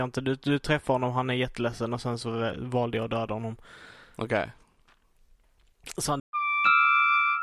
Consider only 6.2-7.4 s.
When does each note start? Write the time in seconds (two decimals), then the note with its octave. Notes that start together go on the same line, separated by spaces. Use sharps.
6.35 D6
6.64 E6 F6 E7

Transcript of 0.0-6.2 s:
jag inte. Du, du träffar honom, han är jätteledsen och sen så valde jag att döda honom. Okej. Så han